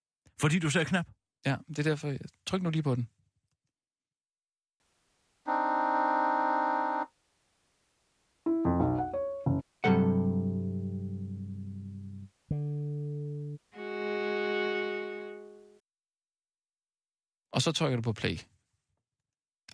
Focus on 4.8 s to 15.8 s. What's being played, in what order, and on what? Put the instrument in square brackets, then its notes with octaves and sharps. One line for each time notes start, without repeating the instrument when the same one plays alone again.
[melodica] C4 D4 D#4
[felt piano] E4
F2
B1
F#5
C#5
F#1
[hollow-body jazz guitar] G2 C3 F#3 G3 A4 F#5
[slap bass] D3
[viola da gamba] G#3 F#4